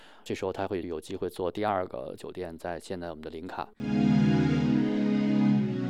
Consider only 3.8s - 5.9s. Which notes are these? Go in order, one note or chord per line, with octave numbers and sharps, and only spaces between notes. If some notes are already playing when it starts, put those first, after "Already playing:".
Already playing: D#2 C#3 G#3 B3 D#4 F5 G#5
F#4 A#4
C#3 G#3 B3 D#4 G#4
G#4
B2 F#3 C#4 F#4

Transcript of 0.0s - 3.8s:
这时候他会有机会做第二个酒店，在现在我们的林卡。